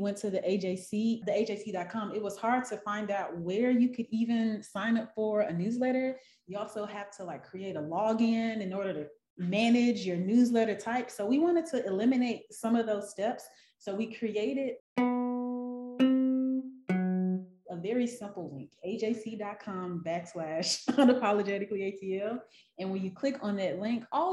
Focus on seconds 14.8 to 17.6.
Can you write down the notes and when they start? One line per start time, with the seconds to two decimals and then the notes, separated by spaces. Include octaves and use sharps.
14.98 B3
16.00 C4
16.89 F#3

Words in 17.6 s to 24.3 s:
a very simple link, ajc.com backslash unapologetically ATL. And when you click on that link, all